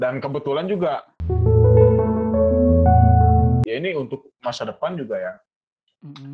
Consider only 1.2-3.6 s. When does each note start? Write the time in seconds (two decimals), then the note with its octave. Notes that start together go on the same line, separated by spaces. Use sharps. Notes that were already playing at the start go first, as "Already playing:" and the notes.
Already playing: E2
1.29 A2 F#4
1.46 A2 A4
1.64 A2 B4
1.77 A4
1.81 A3 B4
1.99 A3 A4
2.17 A3
2.33 E2 C#5
2.51 B3
2.69 E2
2.86 A2 F#5
3.04 A3
3.21 A3
3.38 B2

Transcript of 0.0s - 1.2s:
Dan kebetulan juga